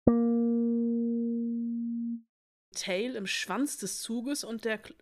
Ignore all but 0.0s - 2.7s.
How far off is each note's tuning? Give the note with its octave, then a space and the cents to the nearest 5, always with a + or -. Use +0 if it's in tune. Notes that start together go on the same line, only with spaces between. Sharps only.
A#3 +5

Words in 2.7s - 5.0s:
Tail, im Schwanz des Zuges und der